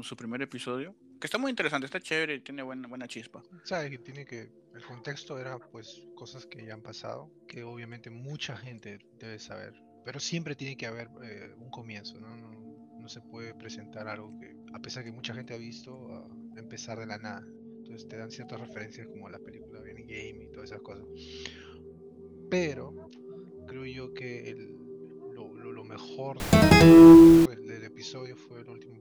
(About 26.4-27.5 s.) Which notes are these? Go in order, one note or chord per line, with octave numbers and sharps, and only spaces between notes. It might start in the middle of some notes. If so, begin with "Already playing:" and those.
A3
D#4
G#4
E3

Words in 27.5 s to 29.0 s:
del, del, episodio fue la última